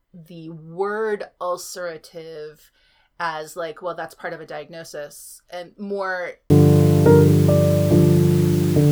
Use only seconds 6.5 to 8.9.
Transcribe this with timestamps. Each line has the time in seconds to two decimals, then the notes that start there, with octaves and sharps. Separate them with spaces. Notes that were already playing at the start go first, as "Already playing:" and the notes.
Already playing: G2 D3 F3
7.06 G2 D3 F3 A#4
7.48 D5
7.91 G2 D3 F3
8.76 D3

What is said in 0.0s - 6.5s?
the word ulcerative as like well that's part of a diagnosis and more